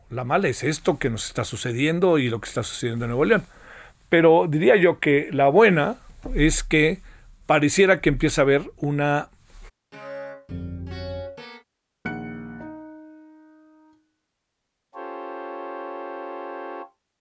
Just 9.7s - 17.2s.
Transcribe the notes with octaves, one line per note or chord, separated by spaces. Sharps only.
C#3 G#3
G1 F2 G3
C#4 F#4
A#3 B3 A4
A#1 D#3 F#5 F#6 C#7
D#4
C#4 F4 G4 A4 C5 C#5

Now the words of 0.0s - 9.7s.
La mala es esto que nos está sucediendo y lo que está sucediendo en Nuevo León. Pero diría yo que la buena es que pareciera que empieza a haber una,